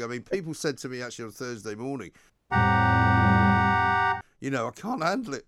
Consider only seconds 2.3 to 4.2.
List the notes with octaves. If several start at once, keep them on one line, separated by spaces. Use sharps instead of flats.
F2 A2 G3 G4 F#5 A#5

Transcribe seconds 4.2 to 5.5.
you know, I can't handle it.